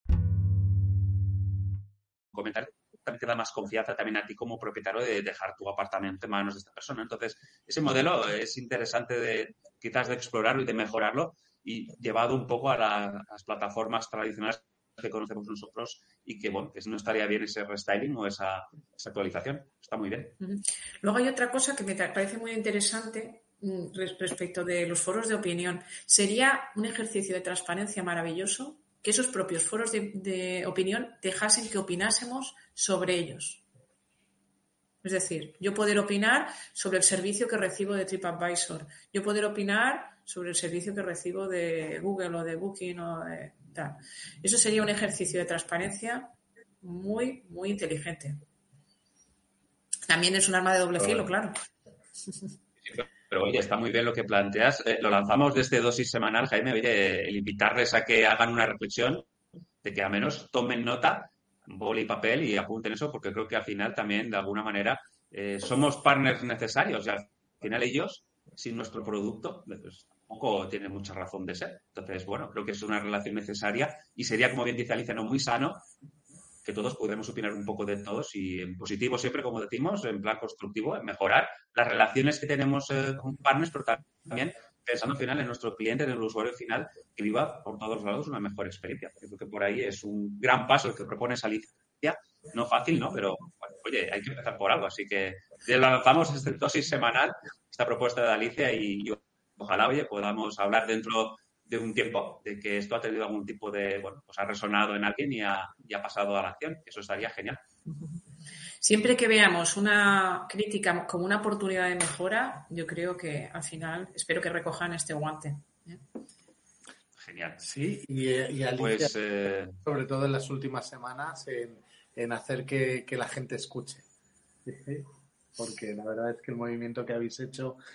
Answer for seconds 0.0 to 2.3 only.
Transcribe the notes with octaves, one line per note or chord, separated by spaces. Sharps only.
E2 G2